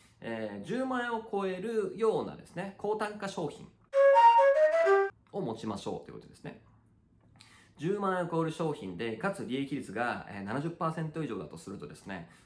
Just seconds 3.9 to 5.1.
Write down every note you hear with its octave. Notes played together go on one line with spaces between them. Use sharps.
C#5
A#5
C#5
D#5
E5
G4